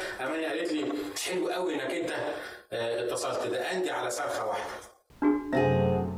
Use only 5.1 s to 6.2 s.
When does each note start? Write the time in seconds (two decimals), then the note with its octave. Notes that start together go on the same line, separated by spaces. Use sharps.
5.22 D4 F#4 G#4
5.53 F#2 C3 A3 C4 F#4 G#4 E5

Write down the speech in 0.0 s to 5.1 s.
أماني قالت لي حلو قوي إنك أنت آه اتصلت. ده انت على صرخة واحدة.